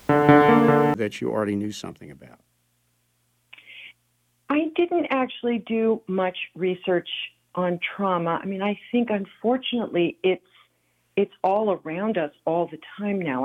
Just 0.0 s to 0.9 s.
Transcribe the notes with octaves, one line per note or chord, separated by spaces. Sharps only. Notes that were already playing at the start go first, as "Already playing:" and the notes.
D3
D3
A#3
D3